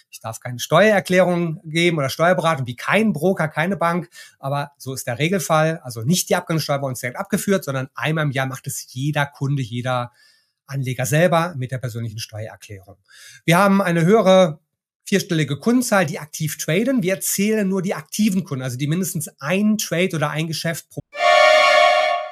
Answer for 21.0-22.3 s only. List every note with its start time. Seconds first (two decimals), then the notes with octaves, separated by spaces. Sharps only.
21.19 D5 D#5 F5 F#5 C#6 F6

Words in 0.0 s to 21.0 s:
Ich darf keine Steuererklärung geben oder Steuerberatung wie kein Broker, keine Bank, aber so ist der Regelfall. Also nicht die Abgangssteuer bei uns direkt abgeführt, sondern einmal im Jahr macht es jeder Kunde, jeder Anleger selber mit der persönlichen Steuererklärung. Wir haben eine höhere vierstellige Kundenzahl, die aktiv traden. Wir zählen nur die aktiven Kunden, also die mindestens einen Trade oder ein Geschäft pro